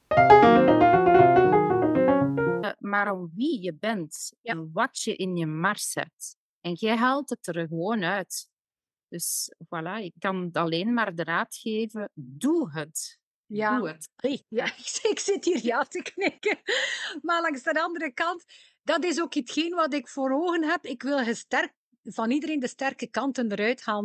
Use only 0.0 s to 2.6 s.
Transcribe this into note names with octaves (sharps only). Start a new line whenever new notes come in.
D#5
C3 F5
G#4
D#3 F#3 A#3
C4
A#2 D#4
F4
F3 F#4
F4
F#4
C3 F4
F#4
D#3 F#3
G#4
A#2 F#4
D#4
F#3 C4
C#4
C#3
A#4
F3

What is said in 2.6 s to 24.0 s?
maar om wie je bent Ja. en wat je in je mars hebt. En jij haalt het er gewoon uit. Dus voilà, ik kan alleen maar de raad geven: doe het. Doe het. Ja, ik, ik zit hier ja te knikken. Maar langs de andere kant, dat is ook hetgeen wat ik voor ogen heb. Ik wil gesterkt, van iedereen de sterke kanten eruit halen.